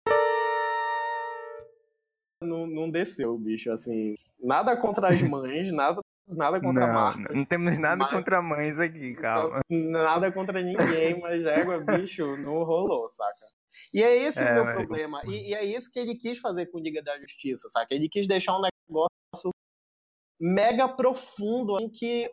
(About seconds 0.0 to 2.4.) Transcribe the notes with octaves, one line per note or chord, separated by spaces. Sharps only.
A4 A#4 D5 A#5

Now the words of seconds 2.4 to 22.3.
não, não desceu, bicho. Assim, nada contra as mães, nada, nada contra a Não, Marta. não, não temos nada Mas- contra mães aqui, calma. Nada contra ninguém, mas égua, bicho, não rolou, saca? E é esse É, o meu mas- problema. E, e é isso que ele quis fazer com Liga da Justiça, saca? Ele quis deixar um negócio mega profundo em que,